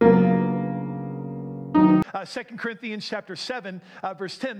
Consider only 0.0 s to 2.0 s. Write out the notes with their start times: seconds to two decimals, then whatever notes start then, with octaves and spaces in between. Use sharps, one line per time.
0.01 C#3 F#3 A#3 B3 D4 F4
1.74 D#3 F#3 A3 D#4